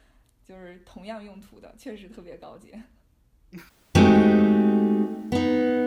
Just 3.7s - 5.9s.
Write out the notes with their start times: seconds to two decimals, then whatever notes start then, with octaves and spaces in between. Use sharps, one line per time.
3.95 G#3 A3 C4 D#4 F#4 G4
5.32 B3 D#4